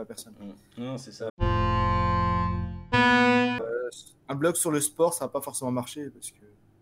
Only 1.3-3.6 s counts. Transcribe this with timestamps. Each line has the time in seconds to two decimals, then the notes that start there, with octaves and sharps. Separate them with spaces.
1.41 F1 A2 F3
2.93 A#2 B3